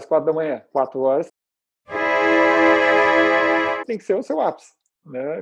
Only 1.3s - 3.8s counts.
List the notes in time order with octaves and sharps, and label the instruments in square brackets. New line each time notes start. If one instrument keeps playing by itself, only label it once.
[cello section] E4 G#4 C5 D5